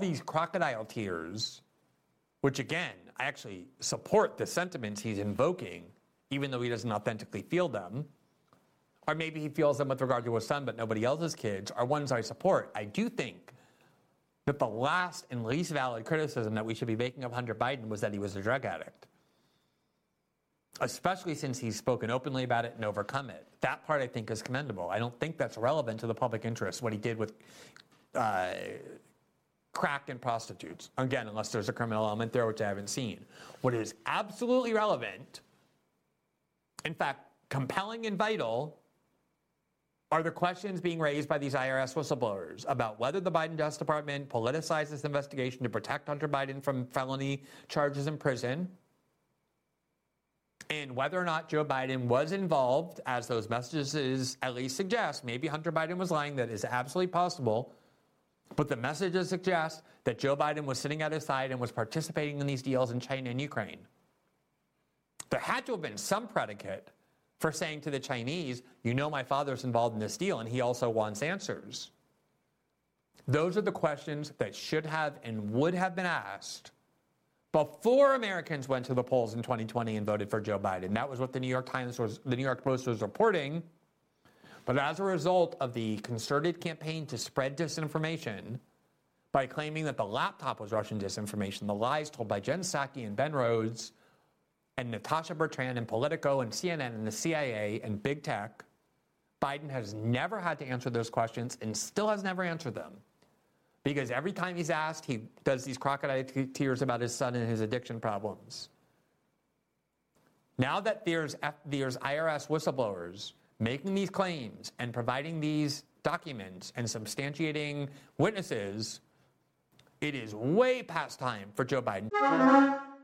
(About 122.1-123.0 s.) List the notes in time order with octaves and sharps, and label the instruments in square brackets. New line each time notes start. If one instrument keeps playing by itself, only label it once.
[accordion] G#4
C#4
E3
C4
C#4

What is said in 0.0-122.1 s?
these crocodile tears, which again, I actually support the sentiments he's invoking, even though he doesn't authentically feel them, or maybe he feels them with regard to his son, but nobody else's kids, are ones I support. I do think that the last and least valid criticism that we should be making of Hunter Biden was that he was a drug addict. Especially since he's spoken openly about it and overcome it. That part I think is commendable. I don't think that's relevant to the public interest, what he did with uh, crack and prostitutes. Again, unless there's a criminal element there, which I haven't seen. What is absolutely relevant, in fact, compelling and vital, are the questions being raised by these IRS whistleblowers about whether the Biden Justice Department politicized this investigation to protect Hunter Biden from felony charges in prison, and whether or not Joe Biden was involved, as those messages at least suggest. Maybe Hunter Biden was lying, that is absolutely possible. But the messages suggest that Joe Biden was sitting at his side and was participating in these deals in China and Ukraine. There had to have been some predicate for saying to the Chinese, you know, my father's involved in this deal and he also wants answers. Those are the questions that should have and would have been asked before Americans went to the polls in 2020 and voted for Joe Biden. That was what the New York Times was, the New York Post was reporting. But as a result of the concerted campaign to spread disinformation by claiming that the laptop was Russian disinformation, the lies told by Jen Psaki and Ben Rhodes, and Natasha Bertrand and Politico and CNN and the CIA and big tech, Biden has never had to answer those questions and still has never answered them. Because every time he's asked, he does these crocodile tears about his son and his addiction problems. Now that there's, there's IRS whistleblowers making these claims and providing these documents and substantiating witnesses, it is way past time for Joe Biden